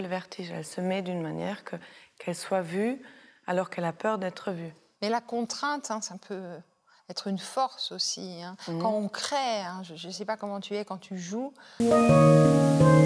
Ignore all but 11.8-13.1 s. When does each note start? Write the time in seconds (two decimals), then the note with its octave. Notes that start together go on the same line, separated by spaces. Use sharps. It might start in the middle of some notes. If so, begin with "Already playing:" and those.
Already playing: A#3
11.91 D#5
12.09 D#3 C#5
12.45 C#4
12.80 D#3 C5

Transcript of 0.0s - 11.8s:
le vertige. Elle se met d'une manière que, qu'elle soit vue alors qu'elle a peur d'être vue. Mais la contrainte, hein, ça peut être une force aussi. Hein. Mhm. Quand on crée, hein, je ne sais pas comment tu es quand tu joues,